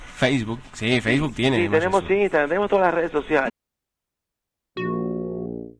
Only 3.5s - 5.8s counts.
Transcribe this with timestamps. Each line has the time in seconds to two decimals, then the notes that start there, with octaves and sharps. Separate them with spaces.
4.77 A#1 F#4